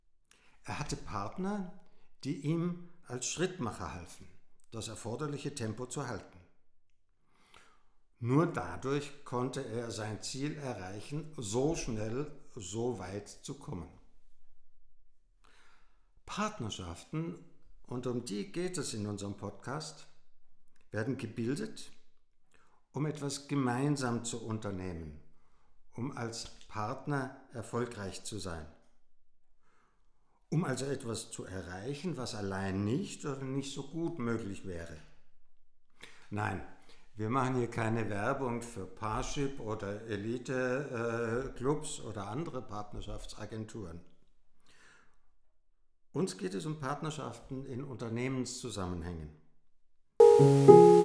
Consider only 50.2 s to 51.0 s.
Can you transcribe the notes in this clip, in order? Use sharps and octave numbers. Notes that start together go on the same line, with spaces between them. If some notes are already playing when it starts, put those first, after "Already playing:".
Already playing: G#4 A#4
C#3
F3 G#4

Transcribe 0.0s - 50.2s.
Er hatte Partner, die ihm als Schrittmacher halfen, das erforderliche Tempo zu halten. Nur dadurch konnte er sein Ziel erreichen, so schnell, so weit zu kommen. Partnerschaften, und um die geht es in unserem Podcast, werden gebildet, um etwas gemeinsam zu unternehmen, um als Partner erfolgreich zu sein. Um also etwas zu erreichen, was allein nicht oder nicht so gut möglich wäre. Nein, wir machen hier keine Werbung für Parship oder Elite-Clubs äh, oder andere Partnerschaftsagenturen. Uns geht es um Partnerschaften in Unternehmenszusammenhängen.